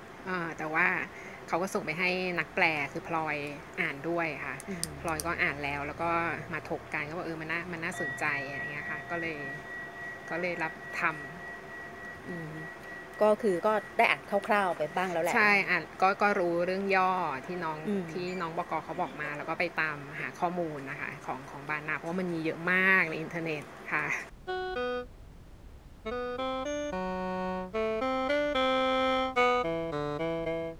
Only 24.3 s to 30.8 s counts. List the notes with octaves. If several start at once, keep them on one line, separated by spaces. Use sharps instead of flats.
F#4
B3
A3
B3
C4
D4
F#3
A3
C4
D4
C4
B3
E3
D3
E3
E3